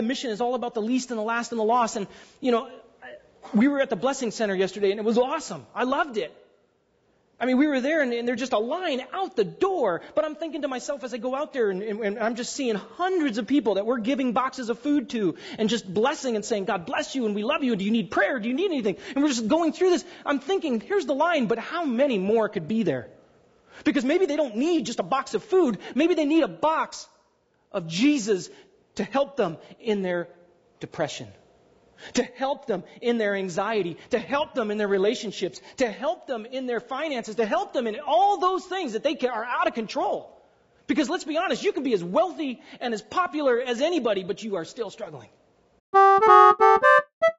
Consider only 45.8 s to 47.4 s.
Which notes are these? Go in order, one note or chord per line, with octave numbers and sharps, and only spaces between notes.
G4
A4
F#4 G#4
G4 A4
C5 D5
E5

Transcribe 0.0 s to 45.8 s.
mission is all about the least and the last and the lost. And, you know, we were at the Blessing Center yesterday and it was awesome. I loved it. I mean, we were there and, and there's just a line out the door. But I'm thinking to myself as I go out there and, and, and, I'm just seeing hundreds of people that we're giving boxes of food to and just blessing and saying, God bless you and we love you. Do you need prayer? Do you need anything? And we're just going through this. I'm thinking, here's the line, but how many more could be there? Because maybe they don't need just a box of food. Maybe they need a box of Jesus to help them in their depression to help them in their anxiety, to help them in their relationships, to help them in their finances, to help them in all those things that they are out of control. Because let's be honest, you can be as wealthy and as popular as anybody, but you are still struggling.